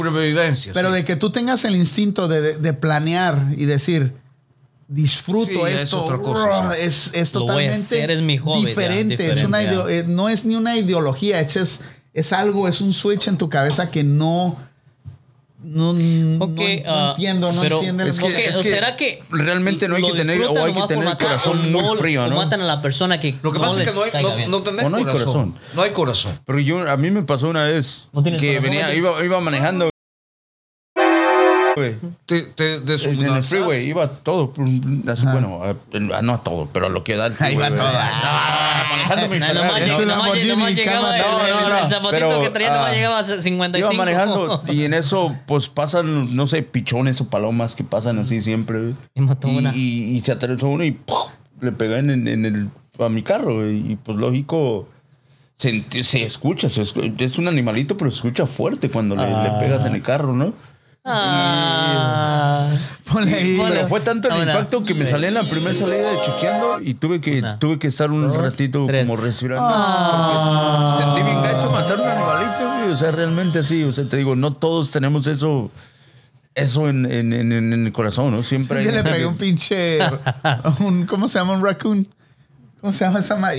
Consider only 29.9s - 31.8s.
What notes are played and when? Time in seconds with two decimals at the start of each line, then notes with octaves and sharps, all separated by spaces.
30.96 E4 F#4 C5 D#5 G5 A5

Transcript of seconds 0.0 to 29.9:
supervivencia. Pero sí. de que tú tengas el instinto de, de- de planear y decir, disfruto Sí, ya es esto, otra cosa, ¡ruah! sí. es, es totalmente hacer, es mi hobby, ya, diferente. es una ideo- eh, no es ni una ideología, es, es algo, es un switch en tu cabeza que no, no, no- Ok, no ah, entiendo, no pero- entiendo. el- Es que- Ok, es ¿o que será que realmente no hay que tener- o hay que tener el matar, corazón o muy no- frío, o ¿no? matan a la persona que Lo que no pasa es que no hay, no, no tenés no corazón. corazón. No hay corazón. Pero yo, a mí me pasó una vez ¿No que corazón, venía, iba, iba manejando,